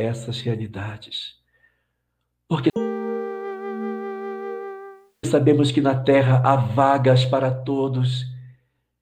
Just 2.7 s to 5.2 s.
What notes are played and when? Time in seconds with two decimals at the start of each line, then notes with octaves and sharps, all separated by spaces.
2.76 A3 G4 A#4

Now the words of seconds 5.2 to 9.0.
sabemos que na terra há vagas para todos,